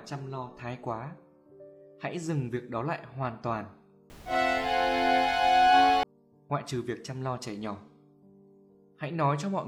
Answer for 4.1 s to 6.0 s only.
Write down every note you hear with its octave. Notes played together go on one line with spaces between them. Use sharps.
C4 F4 A4 E5 F#5
F#5 G#5
C#4 F4 A4